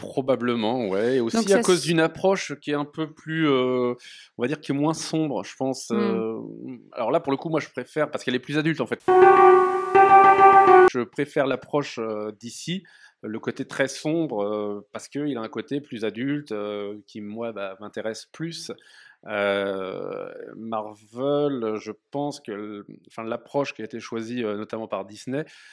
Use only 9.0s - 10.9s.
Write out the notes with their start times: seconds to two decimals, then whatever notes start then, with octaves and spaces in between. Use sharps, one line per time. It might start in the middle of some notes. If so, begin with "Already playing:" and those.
9.08 F#4
9.22 G4
9.37 F#4
9.95 G4
10.09 G4
10.24 G4
10.38 G4
10.53 G4
10.67 F#4